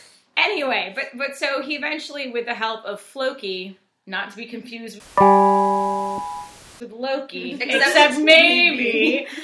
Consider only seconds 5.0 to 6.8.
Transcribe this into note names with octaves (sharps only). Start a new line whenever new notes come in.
G3 D5 G#5 B5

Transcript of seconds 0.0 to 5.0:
anyway, but but so he eventually, with the help of Floki, not to be confused